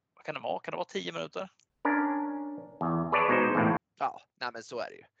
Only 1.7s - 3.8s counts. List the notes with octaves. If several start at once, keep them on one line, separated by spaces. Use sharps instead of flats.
C#4 D4 A#4
E2
G#4 B4 C#5 D5 A5
B2 G#3 D#4 C5
E2 A2 A#3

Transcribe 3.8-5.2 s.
Ja, nej men så är det ju.